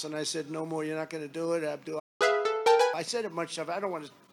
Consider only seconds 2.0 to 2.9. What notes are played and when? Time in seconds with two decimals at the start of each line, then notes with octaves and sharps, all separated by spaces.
2.21 G#4 B4 E5 F5
2.45 A4
2.66 A#4 G5 A5
2.79 B4 G#5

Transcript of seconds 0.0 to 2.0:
And I said, no more, you're not going to do it, Abdul.